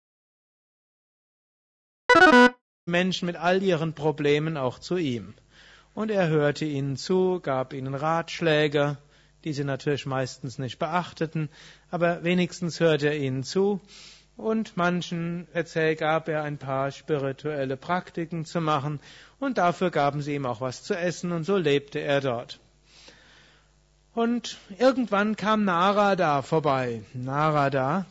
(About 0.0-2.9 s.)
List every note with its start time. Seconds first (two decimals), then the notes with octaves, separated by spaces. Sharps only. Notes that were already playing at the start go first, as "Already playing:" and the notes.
2.09 B4
2.15 E4
2.21 F#4
2.26 D#4
2.32 B3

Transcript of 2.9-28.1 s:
Menschen mit all ihren Problemen auch zu ihm. Und er hörte ihnen zu, gab ihnen Ratschläge, die sie natürlich meistens nicht beachteten, aber wenigstens hörte er ihnen zu und manchen erzähl gab er ein paar spirituelle Praktiken zu machen und dafür gaben sie ihm auch was zu essen und so lebte er dort. Und irgendwann kam Narada vorbei. Narada,